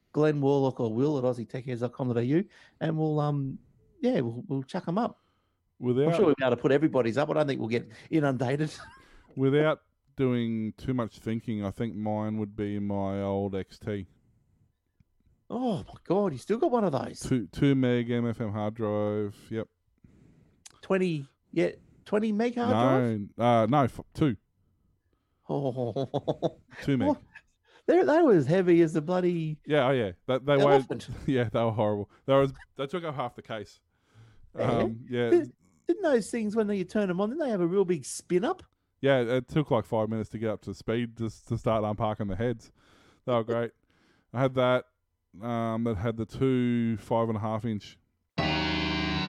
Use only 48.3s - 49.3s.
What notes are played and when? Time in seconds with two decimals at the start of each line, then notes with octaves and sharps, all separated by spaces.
48.39 D#2 F#3 E5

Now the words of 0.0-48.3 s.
Glenn Warlock or Will at AussieTechheads.com.au and we'll um yeah, we'll, we'll chuck them up. Without, I'm sure we'll be able to put everybody's up. I don't think we'll get inundated. without doing too much thinking, I think mine would be my old XT. Oh my god, you still got one of those. Two two meg MFM hard drive. Yep. Twenty yeah, twenty meg hard drive. no, uh, no, f- two, Oh, two meg. What? they they were as heavy as the bloody Yeah, oh yeah. That they weighed. Yeah, they were horrible. They was they took up half the case. Um, yeah, Did- Didn't those things when you turn them on, didn't they have a real big spin up? yeah. It took like five minutes to get up to speed just to start unparking the heads. They were great. I had that. Um, that had the two five and a half inch